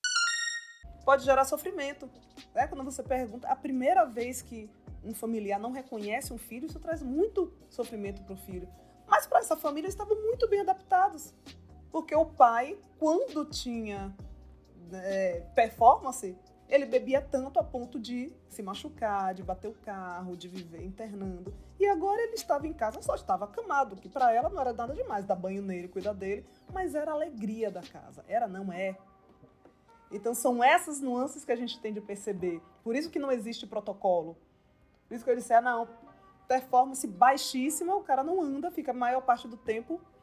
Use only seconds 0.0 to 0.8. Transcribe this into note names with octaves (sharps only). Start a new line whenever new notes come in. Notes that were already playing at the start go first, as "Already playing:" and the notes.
F#6
F6
A#6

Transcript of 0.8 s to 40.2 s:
pode gerar sofrimento. Né? Quando você pergunta, a primeira vez que um familiar não reconhece um filho, isso traz muito sofrimento para o filho. Mas para essa família, eles estavam muito bem adaptados. Porque o pai, quando tinha é, performance, Ele bebia tanto a ponto de se machucar, de bater o carro, de viver internando. E agora ele estava em casa, só estava acamado, que para ela não era nada demais, dar banho nele, cuidar dele, mas era a alegria da casa. Era, não é. Então são essas nuances que a gente tem de perceber. Por isso que não existe protocolo. Por isso que eu disse, ah, não, performance baixíssima, o cara não anda, fica a maior parte do tempo